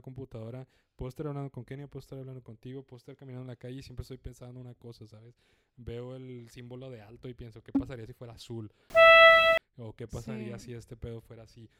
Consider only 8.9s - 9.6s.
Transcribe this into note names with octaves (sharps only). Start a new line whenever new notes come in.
E5